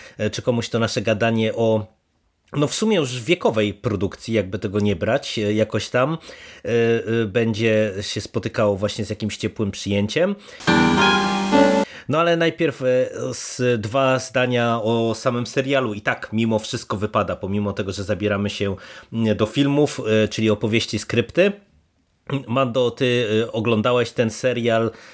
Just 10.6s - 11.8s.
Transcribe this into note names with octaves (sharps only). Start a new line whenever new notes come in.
E2 G3 D4 G6 D7
F4 G4 G#5 A#5 F6
A3 C#4 D4